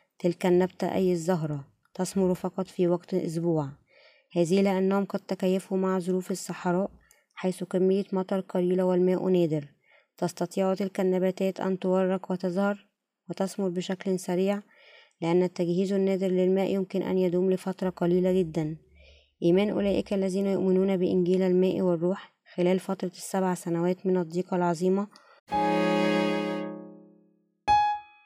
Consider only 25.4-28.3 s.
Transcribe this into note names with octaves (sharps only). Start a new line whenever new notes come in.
F3 G#3 D#4 G#4 C#5 G#5
G#5